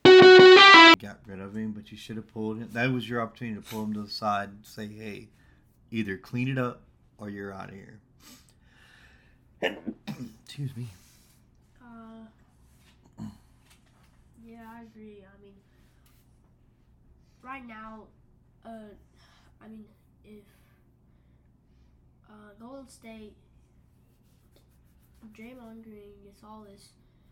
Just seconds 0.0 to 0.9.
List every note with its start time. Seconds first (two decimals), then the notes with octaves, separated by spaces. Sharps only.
0.06 F#4
0.22 F#4
0.39 F#4
0.56 G4
0.74 E4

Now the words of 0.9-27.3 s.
got rid of him, but you should have pulled him. That was your opportunity to pull him to the side and say, hey, either clean it up or you're out of here. Excuse me. Uh, yeah, I agree. I mean, right now, uh, I mean, if uh, Golden State, Draymond Green gets all this,